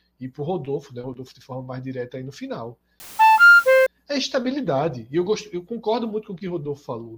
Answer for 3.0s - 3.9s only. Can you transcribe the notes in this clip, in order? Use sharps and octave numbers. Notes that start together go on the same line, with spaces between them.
A5
F6
C5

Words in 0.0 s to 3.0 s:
e por Rodolfo, né? Rodolfo de forma mais direta aí no final.